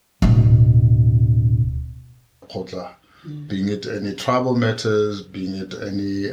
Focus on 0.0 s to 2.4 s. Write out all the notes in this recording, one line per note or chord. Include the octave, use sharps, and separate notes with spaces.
D1 B2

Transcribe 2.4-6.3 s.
Kgotla. Mm. Being it any tribal matters, being it any,